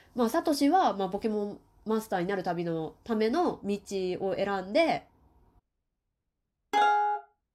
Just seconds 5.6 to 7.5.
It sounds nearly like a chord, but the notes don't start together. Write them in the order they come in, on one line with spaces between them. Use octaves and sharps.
G#4 F#5 F5